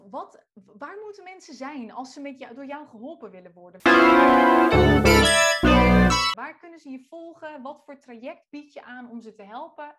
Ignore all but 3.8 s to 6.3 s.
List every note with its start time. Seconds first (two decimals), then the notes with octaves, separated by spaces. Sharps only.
3.86 B3 C#4 E4 F4 C5
4.71 D2 G#2 A4 F#5
5.04 C#2 G#2 A4 B5 F6 D7
5.22 D5 E5 B5 G#6 A6
5.63 B1 B3 C5 D5
6.10 B5 C#6 E6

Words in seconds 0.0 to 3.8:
Wat, waar moeten mensen zijn als ze met jou, door jou geholpen willen worden?